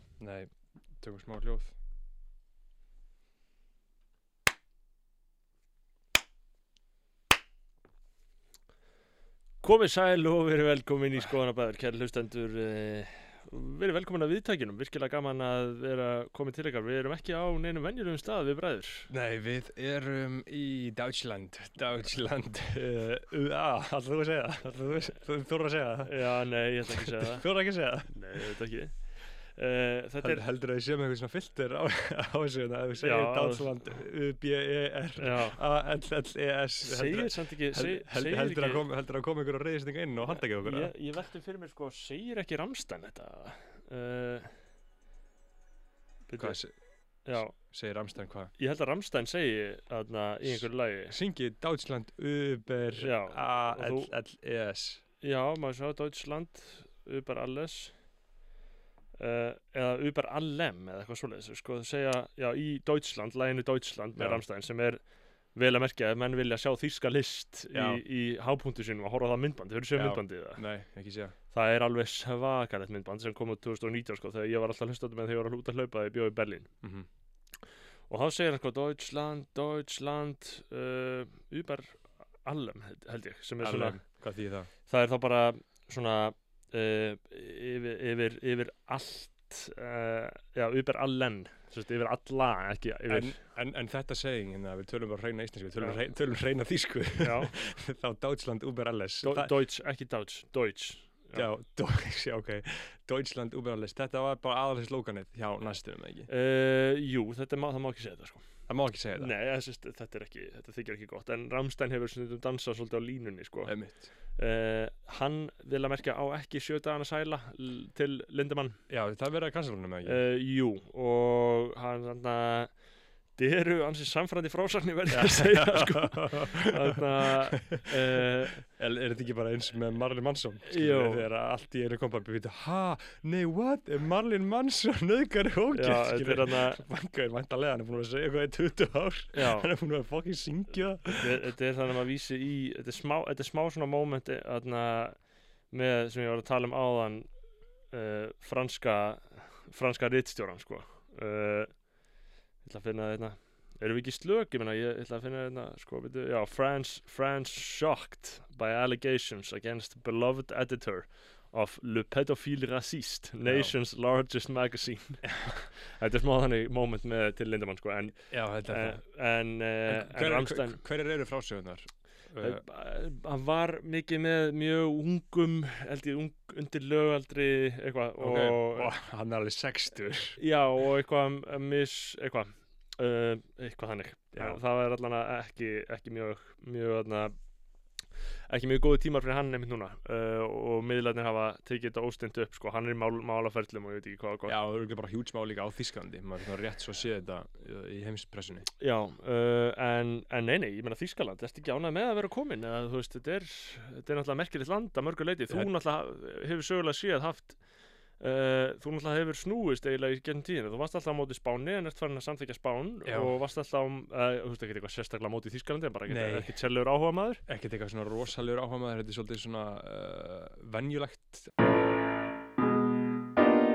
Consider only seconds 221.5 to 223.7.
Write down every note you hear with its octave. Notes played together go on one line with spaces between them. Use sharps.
A1 A2 C#4 F4 B4
B2 G#3
A#3 B3 D4 D#4 F4 G4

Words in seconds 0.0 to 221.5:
Nei Tökum smá hljóð Komið sæl og verið velkomin í skoðanabæður, kæri hlustendur uh, Verið velkomin að viðtækinum, virkilega gaman að vera komið til ykkar. Við erum ekki á neinum venjulegum stað við bræður. Nei, við erum í Deutschland. Deutschland uh, UA Alltaf þú að segja það? Þú, þú þurfa að segja það? Já, nei, ég ætla ekki að segja það Þurfa ekki að segja það? Nei, þetta ekki uh, Þetta Hel, er, Heldur að ég sé með eitthvað svona filter á, á þessu hérna, Ef við segir Já. Deutschland U-B-E-R já A-L-L-E-S Segir samt ekki, segir Heldur að heldur að koma ykkur að reyðistinga inn og handa ekki okkur Ég, ég velti fyrir mér sko, segir ekki Ramstein þetta? Byrju, Hvað se- Já, segir Ramstein hvað? ég held að Ramstein segi þarna í einhverju lagi. Syngi Deutschland Uber Já, A-L-L-E-S Já, maður sjá Deutschland Uber alles uh, eða Uber allem eða eitthvað svoleiðis sko, segja, já, í Deutschland læginu Deutschland með. Ramstein sem er vel að merkja ef menn vilja sjá þýska list í, Já. í hápunktu sinum að horfa á það myndband, þau eru séu Já. myndbandið það Nei, það er alveg svakalegt myndband sem kom út 2019 sko, þegar ég var alltaf hlustandi með þegar ég var að hlúta að hlaupa þegar ég bjóði í Berlín mm -hmm. og þá segir hann sko Deutschland, Deutschland uh, Uber allem held- ég sem er svona Hvað þýðir það? það er þá bara svona uh, yfir, yfir, yfir allt uh, já, yfir allen yfir alla, ekki yfir En, en, en þetta segingin að við tölum bara hreina íslensku, við tölum, Já. hreina, tölum hreina þýsku. Já, þá Deutschland Uber alles. Deutsch, ekki Deutsch, Deutsch Já, já, ok. Deutschland Uber alles, þetta var bara aðalega slókanið hjá næstum, ekki? Uh, jú, þetta má, má ekki segja þetta sko. Það má ekki segja þetta? Nei, þessi, þetta er ekki, þetta þykir ekki gott. En Ramstein hefur stundum dansað svolítið á línunni sko. Uh. Hann vil að merkja á ekki sjötaðan að sæla til Lindemann. Já, það verið að kansalunum, ekki? uh, Jú, og hann þarna þetta eru ansið samfrændi frásagnir verði að segja sko. þannig að uh, Er, þetta ekki bara eins með? Jú. skilurðu, Þegar allt í einu kom bara við ha, nei, what, er Marlon Manson nöðgari þarna Vangaður væntalega, hann er búin að segja eitthvað í 20 ár. Já, Hann er búin að fokkin syngja. Þetta er þannig að maður vísi í þetta er smá, þetta er smá svona moment þarna, með sem ég var að tala um áðan uh, franska franska rittstjóran sko. Uh, ég ætla að finna þetta erum við ekki slök, ég meina, ég ætla að finna þetta sko, veitu, já, France, France shocked by allegations against beloved editor of Le Pedophile Raciste nation's largest magazine. Þetta er smá þannig moment með til Lindemann sko, en, Já, er en, en, uh, en Hver, Ramstein hver, Hverjar eru frásögunar? Uh, hann var mikið með mjög ungum held ég ung, undir lögaldri eitthvað ok, og Ó, hann er alveg 60 já og eitthvað að miss eitthvað uh, eitthvað þannig. Já. það var allan ekki, ekki mjög mjög þarna ekki mjög góði tímar fyrir hann nefnt núna uh, og miðlarnir hafa tekið þetta óstend upp sko, hann er í mál, málaferlum og ég veit ekki hvað. Já, það eru bara hjúts mál líka á Þísklandi maður er rétt svo að sé þetta uh, í heimspressunni. Já, uh, en, en nei, nei, ég meina Þískaland, ertu ekki ánægð með að vera komin? Eða þú veist, þetta er, þetta er náttúrulega merkilegt land að mörgu leiti, þú Þetta- náttúrulega hefur sögulega séð haft uh, þú náttúrulega hefur snúist eiginlega í gennum tíðinu, þú varst alltaf á móti Spáni en ert farin að samþykja Spán Já. og varst alltaf, uh, þú veist ekki eitthvað sérstaklega á móti Þískalandi en bara ekki, ekki tjellur áhuga maður ekkert eitthvað svona rosalegur áhuga maður þetta er svolítið svona uh, venjulegt